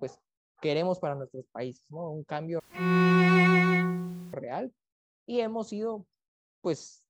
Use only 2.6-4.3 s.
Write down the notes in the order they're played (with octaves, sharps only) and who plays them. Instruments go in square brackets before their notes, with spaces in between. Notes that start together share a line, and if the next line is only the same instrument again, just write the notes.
[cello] F3 F#4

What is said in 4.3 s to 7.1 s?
real y hemos ido, pues,